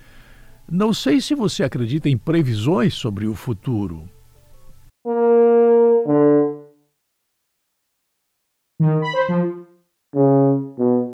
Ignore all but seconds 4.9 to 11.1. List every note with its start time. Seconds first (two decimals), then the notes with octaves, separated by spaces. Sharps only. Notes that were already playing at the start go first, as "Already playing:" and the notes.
5.06 A#3
6.06 D3
8.80 D#3
9.02 B5
9.13 C5
9.28 F3
10.14 C#3
10.78 B2